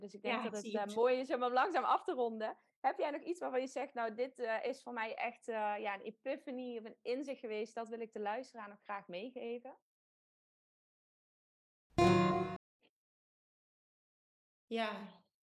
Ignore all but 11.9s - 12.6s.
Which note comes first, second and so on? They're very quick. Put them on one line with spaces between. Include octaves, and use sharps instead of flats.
F4 E3 F#3 D#3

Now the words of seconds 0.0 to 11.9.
Dus ik denk dat het uh, mooi is om hem langzaam af te ronden. Heb jij nog iets waarvan je zegt, nou, dit uh, is voor mij echt uh, ja, een epiphany of een inzicht geweest. Dat wil ik de luisteraar nog graag meegeven?